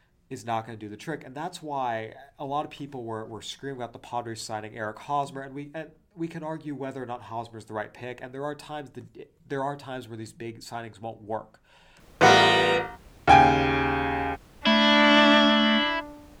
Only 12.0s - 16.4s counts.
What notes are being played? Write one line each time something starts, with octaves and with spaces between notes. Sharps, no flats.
A1 G3 B3 F4 A#4 F5 F#5 A#5
D#2 C#3 G5 G#5
A3 D4 E4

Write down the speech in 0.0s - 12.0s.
is not going to do the trick, and that's why a lot of people were, were screaming about the Padres signing Eric Hosmer, and we and we can argue whether or not Hosmer is the right pick, and there are times that there are times where these big signings won't work.